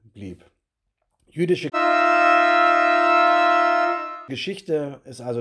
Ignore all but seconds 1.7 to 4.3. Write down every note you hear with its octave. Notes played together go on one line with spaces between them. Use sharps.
D#4 F4 E5 E6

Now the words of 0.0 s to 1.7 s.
blieb. Jüdische